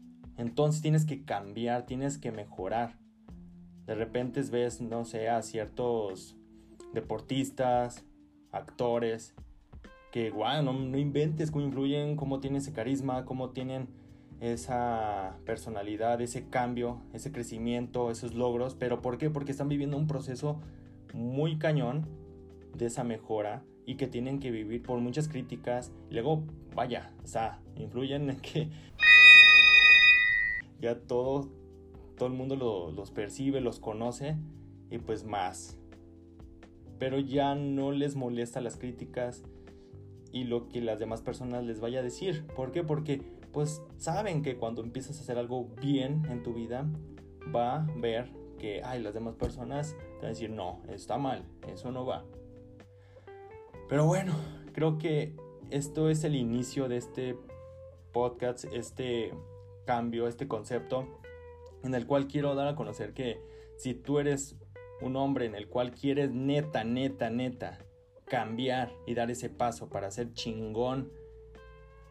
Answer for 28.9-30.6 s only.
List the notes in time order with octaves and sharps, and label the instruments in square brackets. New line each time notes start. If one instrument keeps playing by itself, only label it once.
[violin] D#6 [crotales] A#6 B6